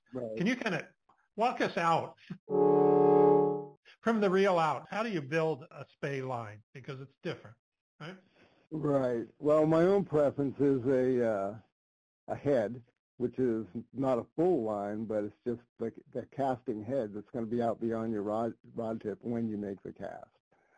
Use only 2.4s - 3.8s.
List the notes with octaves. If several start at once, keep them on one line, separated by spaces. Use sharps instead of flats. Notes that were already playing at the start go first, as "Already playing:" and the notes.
D3 F#3 G#4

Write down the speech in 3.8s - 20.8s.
from the reel out? How do you build a spey line? Because it's different, right? Right. Well, my own preference is a uh, a head, which is not a full line, but it's just like the casting head that's going to be out beyond your rod rod tip when you make the cast.